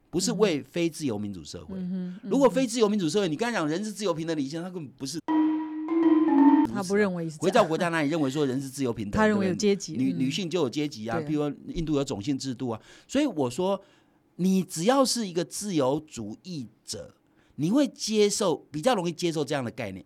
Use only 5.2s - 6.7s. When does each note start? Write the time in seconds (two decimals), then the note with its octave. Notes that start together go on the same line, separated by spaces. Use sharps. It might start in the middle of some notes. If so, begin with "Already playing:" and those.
5.28 D#4
5.88 E4
6.03 D#4
6.28 C#4
6.38 D4
6.48 D#4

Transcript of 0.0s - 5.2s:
不是为非自由民主社会。如果非自由民主社会，你刚才讲人是自由平等理性，他根本不是。